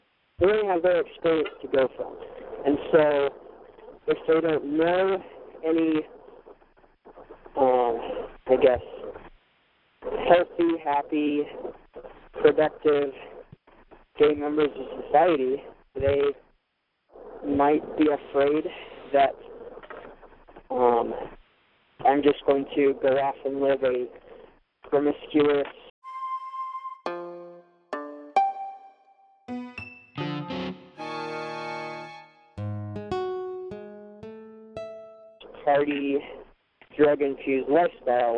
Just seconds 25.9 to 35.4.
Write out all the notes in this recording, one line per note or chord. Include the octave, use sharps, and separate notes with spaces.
C6
F3
D3
G5
B3
E7
D3 F3 D#6
F#3 C4
A#2 D#3 G#5 A5 C#6
G#2
G#3
F#4
G#3
A3
E5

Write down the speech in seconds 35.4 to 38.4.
party, drug-infused lifestyle,